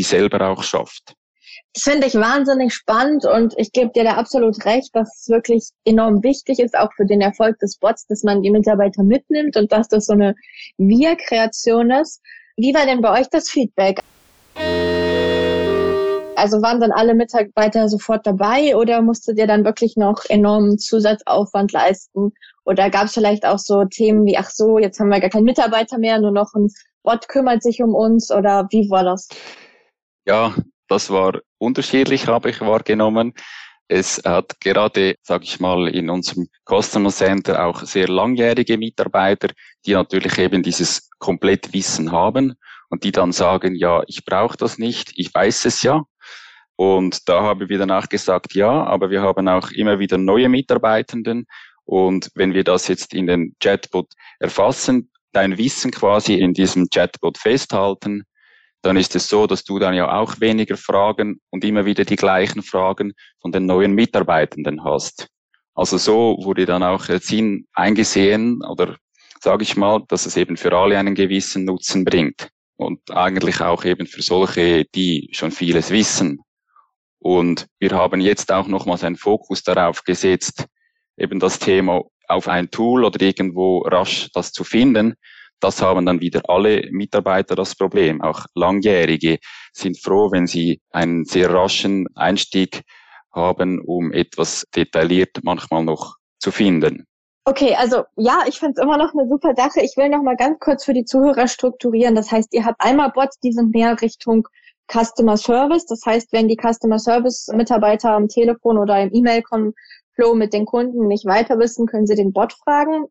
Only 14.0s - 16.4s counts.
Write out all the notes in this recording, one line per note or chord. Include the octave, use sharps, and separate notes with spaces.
F2 D#4
B4
G4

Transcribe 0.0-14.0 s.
selber auch schafft. Das finde ich wahnsinnig spannend und ich gebe dir da absolut recht, dass es wirklich enorm wichtig ist, auch für den Erfolg des Bots, dass man die Mitarbeiter mitnimmt und dass das so eine Wir-Kreation ist. Wie war denn bei euch das Feedback?